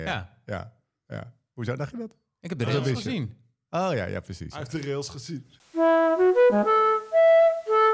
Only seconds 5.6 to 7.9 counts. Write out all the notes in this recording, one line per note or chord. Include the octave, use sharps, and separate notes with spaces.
E4
F#4
B4
G#3
A4
E5
A4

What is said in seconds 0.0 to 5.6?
Ja. Ja. ja. Hoezo dacht je dat? Ik heb de rails gezien. Oh ja, ja, precies. Hij heeft de rails gezien.